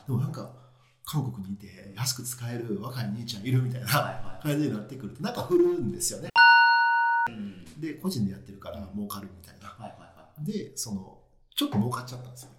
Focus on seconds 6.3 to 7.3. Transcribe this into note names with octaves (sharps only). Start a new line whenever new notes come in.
A#5 F#6